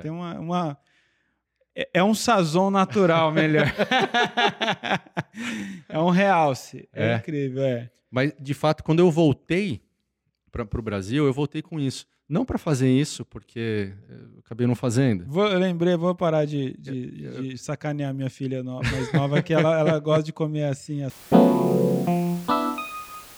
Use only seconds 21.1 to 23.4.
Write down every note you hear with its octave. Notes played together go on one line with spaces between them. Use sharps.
C#3 F3 F#3 A3 B3 C#4
F3
B3 D4 E4 E5
D#6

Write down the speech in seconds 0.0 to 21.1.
É. Tem uma. uma- É, é um sazon natural melhor. é um realce. É, É. incrível, é. Mas, de fato, quando eu voltei para o Brasil, eu voltei com isso. Não para fazer isso, porque eu acabei não fazendo. Vou, eu lembrei, vou parar de, de, de sacanear minha filha no- mais nova, que ela, ela gosta de comer assim a